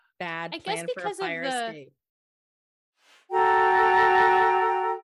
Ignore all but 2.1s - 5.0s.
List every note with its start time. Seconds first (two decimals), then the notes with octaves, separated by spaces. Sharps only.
3.31 F#4 A4 G5 A#5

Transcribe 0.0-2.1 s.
bad I guess plan for a because of the- escape.